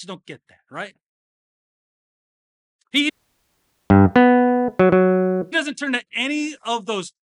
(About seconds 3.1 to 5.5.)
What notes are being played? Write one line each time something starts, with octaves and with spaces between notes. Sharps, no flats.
G2
B3
F#3
F#3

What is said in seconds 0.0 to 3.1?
just don't get that, right? He